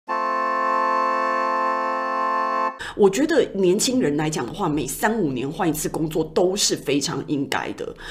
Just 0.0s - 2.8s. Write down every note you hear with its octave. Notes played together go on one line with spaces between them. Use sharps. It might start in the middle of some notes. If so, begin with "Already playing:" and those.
A3 C4 F4 A5